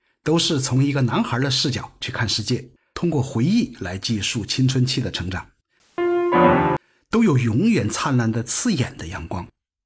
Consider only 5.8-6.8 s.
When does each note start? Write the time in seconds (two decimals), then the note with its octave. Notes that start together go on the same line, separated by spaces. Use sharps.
5.98 F4
6.32 F2 F3 B3 D4 C#5 B5
6.44 D#2 C3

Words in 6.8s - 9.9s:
都有永远灿烂的、刺眼的阳光，